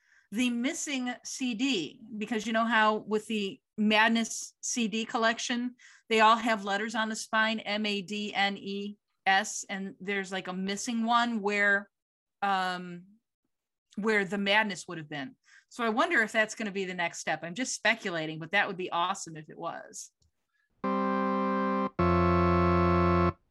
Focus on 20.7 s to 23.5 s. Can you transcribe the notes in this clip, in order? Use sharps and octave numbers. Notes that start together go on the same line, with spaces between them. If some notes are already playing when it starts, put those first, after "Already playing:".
G3 C4
F2 F3 C#5 E5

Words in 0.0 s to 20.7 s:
the missing CD because you know how with the Madness CD collection, they all have letters on the spine M A D N E S, and there's like a missing one where um, where the madness would have been. So I wonder if that's going to be the next step. I'm just speculating, but that would be awesome if it was.